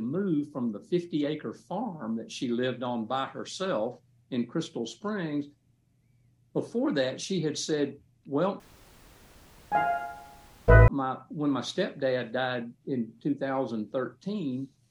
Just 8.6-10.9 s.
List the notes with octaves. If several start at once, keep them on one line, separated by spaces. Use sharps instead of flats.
F5 G#5
A1 B4 D#5 E5